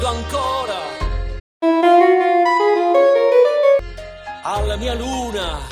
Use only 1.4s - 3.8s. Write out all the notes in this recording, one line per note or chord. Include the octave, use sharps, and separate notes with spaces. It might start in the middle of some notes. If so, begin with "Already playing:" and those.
E4
F4
F#4
F4
B5
G#4
F4
C#5
A#4
B4
D5
C#5